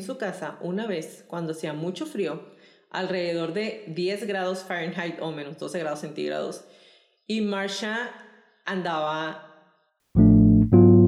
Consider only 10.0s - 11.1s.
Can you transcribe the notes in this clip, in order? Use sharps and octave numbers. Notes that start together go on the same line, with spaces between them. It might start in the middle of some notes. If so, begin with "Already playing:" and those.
A1 A2 F3 A3 D4
G#2 F#3 B3 F4